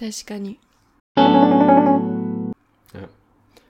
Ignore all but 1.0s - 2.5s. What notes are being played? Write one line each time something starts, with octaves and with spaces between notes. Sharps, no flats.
A2 F#3 B3 C#4 F#4 A4
D4
C#4
D4
C#4
D4
C#4
D4
C#4